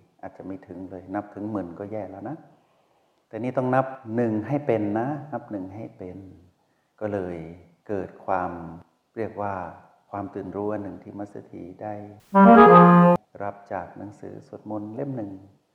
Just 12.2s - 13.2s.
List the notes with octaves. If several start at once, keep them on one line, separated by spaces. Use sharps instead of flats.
G3
A#3
G#4
F3